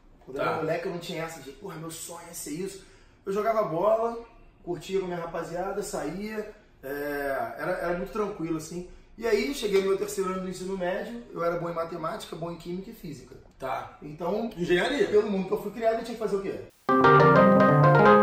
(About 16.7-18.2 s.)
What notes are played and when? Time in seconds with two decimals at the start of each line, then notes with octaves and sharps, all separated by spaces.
16.89 C4 G4
17.04 D3 G4 A#4
17.20 F2 A#4 D5
17.36 G3 C5 D#5
17.52 C4
17.60 C5 D#5
17.68 D3
17.83 F4 C5
17.95 G#3 A#4
18.05 G#4 C5